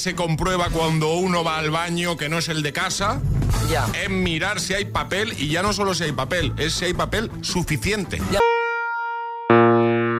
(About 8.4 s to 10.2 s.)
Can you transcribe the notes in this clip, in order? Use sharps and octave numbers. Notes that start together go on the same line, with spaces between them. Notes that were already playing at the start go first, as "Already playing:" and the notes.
Already playing: A#4
A#2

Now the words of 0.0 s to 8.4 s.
se comprueba cuando uno va al baño, que no es el de casa, Ya. es mirar si hay papel y ya no solo si hay papel, es si hay papel suficiente. Ya,